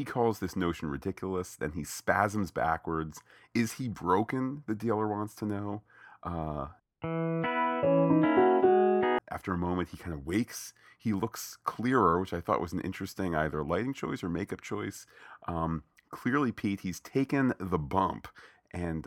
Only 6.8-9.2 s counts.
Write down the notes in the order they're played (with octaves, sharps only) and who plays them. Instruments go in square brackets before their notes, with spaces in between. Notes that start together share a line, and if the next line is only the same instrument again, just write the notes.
[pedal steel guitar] E3
B3 E4 B4
[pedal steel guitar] E3 [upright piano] C#4
[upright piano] D#4
[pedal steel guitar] A#3 C#4 E4
[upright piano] F#4
[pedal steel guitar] G#3 [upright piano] F#4
[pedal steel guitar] B3 D#4 G#4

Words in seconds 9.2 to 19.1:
after a moment, he kind of wakes. He looks clearer, which I thought was an interesting either lighting choice or makeup choice. Um, clearly, Pete, he's taken the bump, and